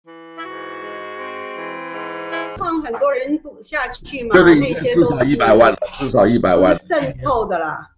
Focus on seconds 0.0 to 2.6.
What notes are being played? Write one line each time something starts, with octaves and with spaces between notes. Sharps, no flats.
E3
E4
G#2 F#4
G#3
C4
E3
G#2
G#3 E4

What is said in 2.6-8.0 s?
放很多人下去嘛，对对，至少一百万，至少一百万，渗透的啦。